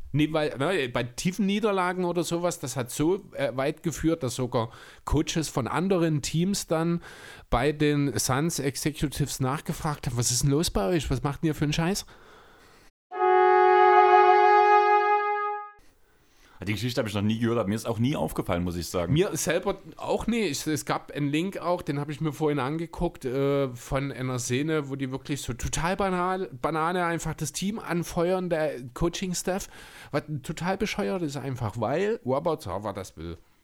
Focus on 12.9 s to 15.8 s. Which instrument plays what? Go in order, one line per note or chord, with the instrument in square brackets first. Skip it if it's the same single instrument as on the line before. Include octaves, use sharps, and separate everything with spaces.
[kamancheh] F#4 [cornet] G#4